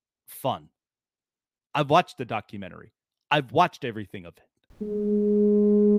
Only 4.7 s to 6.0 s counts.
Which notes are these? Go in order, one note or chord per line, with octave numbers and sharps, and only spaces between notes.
G#3